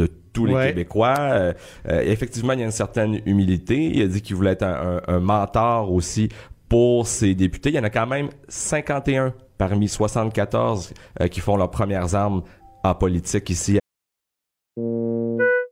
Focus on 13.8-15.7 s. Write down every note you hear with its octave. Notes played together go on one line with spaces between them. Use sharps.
A#2
B4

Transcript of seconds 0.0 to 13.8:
de tous les Ouais. Québécois. Euh, euh, effectivement, il y a une certaine humilité. Il a dit qu'il voulait être un, un- un mentor aussi pour ses députés. Il y en a quand même 51 parmi 74 euh, qui font leurs premières armes en politique ici